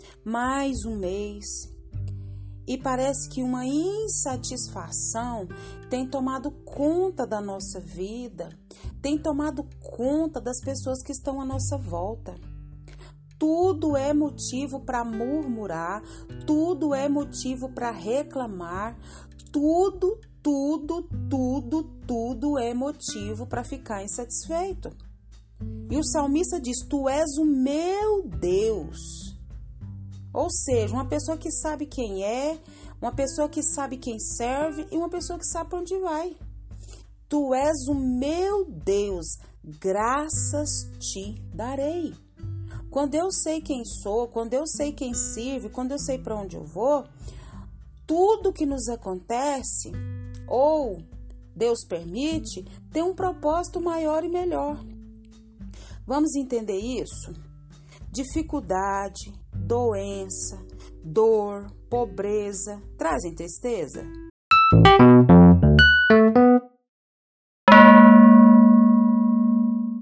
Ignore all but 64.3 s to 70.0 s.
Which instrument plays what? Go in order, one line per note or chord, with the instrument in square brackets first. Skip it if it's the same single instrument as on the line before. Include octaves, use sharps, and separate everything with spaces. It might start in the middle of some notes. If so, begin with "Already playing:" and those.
[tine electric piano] E6
A1
G4
B2
F2
D2
F#6
A3
B3
[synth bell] G#3 A#3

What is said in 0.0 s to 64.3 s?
mais um mês. E parece que uma insatisfação tem tomado conta da nossa vida, tem tomado conta das pessoas que estão à nossa volta. Tudo é motivo para murmurar, tudo é motivo para reclamar, tudo, tudo, tudo, tudo é motivo para ficar insatisfeito. E o salmista diz: Tu és o meu Deus. Ou seja, uma pessoa que sabe quem é, uma pessoa que sabe quem serve e uma pessoa que sabe para onde vai. Tu és o meu Deus, graças te darei. Quando eu sei quem sou, quando eu sei quem sirve, quando eu sei para onde eu vou, tudo que nos acontece ou Deus permite tem um propósito maior e melhor. Vamos entender isso? Dificuldade, doença, dor, pobreza trazem tristeza?